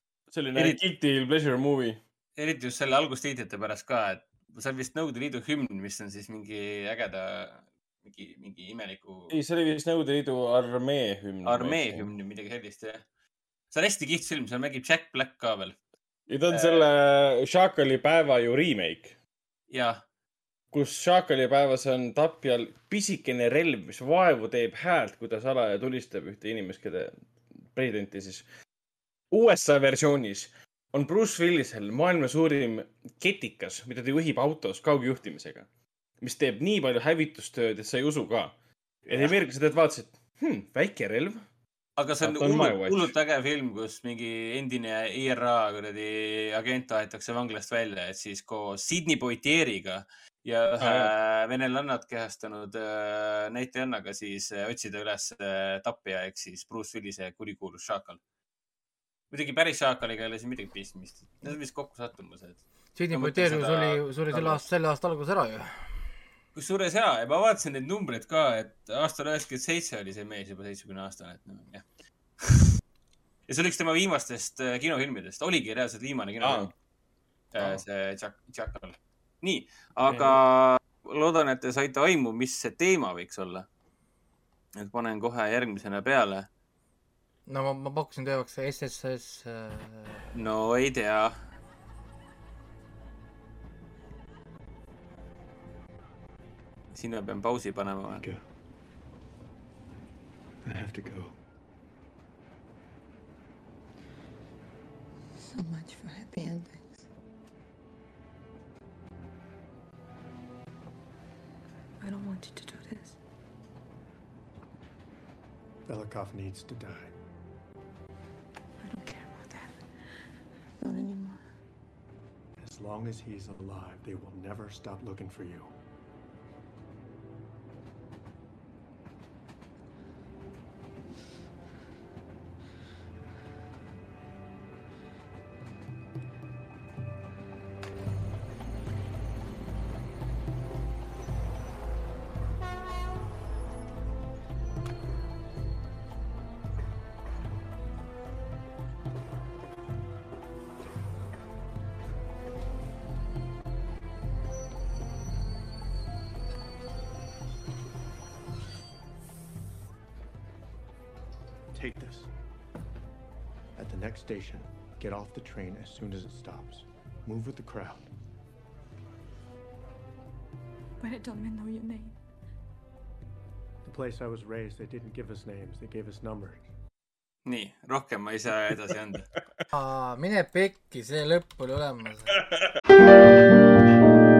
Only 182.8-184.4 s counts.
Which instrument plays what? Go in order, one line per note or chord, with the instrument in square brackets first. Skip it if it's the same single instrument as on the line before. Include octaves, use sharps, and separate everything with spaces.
[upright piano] G4
[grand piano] G3 A#3 F4
[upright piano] D5
[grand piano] A#2
G3 A#3 D4
A#2
A3 D#4 G4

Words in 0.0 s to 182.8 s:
selline Eriti- guilty pleasure movie. eriti just selle algustiitrite pärast ka, et see on vist Nõukogude Liidu hümn, mis on siis mingi ägeda, mingi, mingi imeliku ei, see oli vist Nõukogude Liidu armee hümn. armee hümn midagi sellist, jah. see on hästi kihvt film, seal mängib Jack Black ka veel. ja ta on selle Šakali päeva ju remake, jah, kus Šakali päevas on tapjal pisikene relv, mis vaevu teeb häält, kui ta salaja tulistab ühte inimest, keda, presidenti siis. USA versioonis on Bruce Willisel maailma suurim ketikas, mida ta juhib autos kaugjuhtimisega, mis teeb nii palju hävitustööd, et sa ei usu ka. ja ameeriklased vaatasid, hmm, väike relv, aga see on hullult, äge film, kus mingi endine IRA kuradi agent aetakse vanglast välja, et siis koos Sydney Poitieriga ja ühe venelannat kehastanud äh, näitlejannaga siis äh, otsida üles äh, tapja ehk siis Bruce Willise kurikuulus šaakal. muidugi päris šaakaliga ei ole siin midagi pistmist, need on vist kokkusattumused. Sidney Ma mõtlen Poitier ju seda- suri, selle aasta, selle aasta alguses ära ju. kusjuures ja, ja ma vaatasin neid numbreid ka, et aastal üheksakümmend seitse oli see mees juba seitsmekümne aastane, et noh, jah. ja see oli üks tema viimastest kinofilmidest, oligi reaalselt viimane kinofilm äh,. see Jack, Jackal. nii, aga loodan, et te saite aimu, mis see teema võiks olla. et panen kohe järgmisena peale. no ma, ma pakkusin teie jaoks SSS äh, no ei tea. siin ma pean pausi panema. I have to go. So much for happy endings. I don't want you to do this. Velikov needs to die. I don't care about that. Not anymore. As long as he's alive, they will never stop looking for you. Station, get off the train as soon as it stops. Move with the crowd. But I don't even know your name. The place I was raised, they didn't give us names, they gave us numbers. nii, rohkem ma ei saa edasi anda. aa, mine pekki, see lõpp oli olemas.